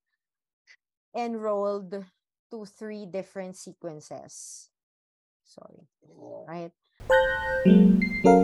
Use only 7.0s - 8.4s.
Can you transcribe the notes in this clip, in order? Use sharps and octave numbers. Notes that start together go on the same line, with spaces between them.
C5 A5 F#6 G6 A#6
F#3 G#3 A#3
C7
F#3 C#4 A4 A#4 F5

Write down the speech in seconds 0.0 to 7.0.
enrolled to three different sequences. Sorry, oh. right?